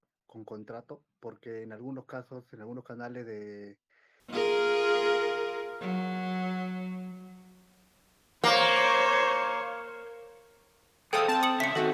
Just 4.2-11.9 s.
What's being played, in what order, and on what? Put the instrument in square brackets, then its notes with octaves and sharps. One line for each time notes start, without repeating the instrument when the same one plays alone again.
[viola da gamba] F4 G#4 A#4
F#3
[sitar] A#3 [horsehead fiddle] C5 C#5
[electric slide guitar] G#4 C5 F5 [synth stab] A4 D#6 [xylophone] G5
[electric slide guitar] C4 [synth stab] A5
[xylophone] D#6 C#7 F#7
[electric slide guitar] C#3 E5 [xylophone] B6 C#7
[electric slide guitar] D#3 C4 [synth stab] F#4 [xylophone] A4